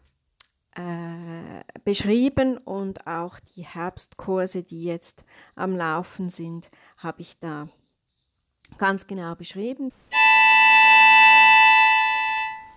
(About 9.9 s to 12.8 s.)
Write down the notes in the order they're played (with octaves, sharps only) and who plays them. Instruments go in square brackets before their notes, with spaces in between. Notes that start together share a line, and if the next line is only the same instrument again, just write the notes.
[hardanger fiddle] A5 B5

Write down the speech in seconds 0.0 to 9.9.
äh, beschrieben und auch die Herbstkurse, die jetzt am Laufen sind, habe ich da ganz genau beschrieben.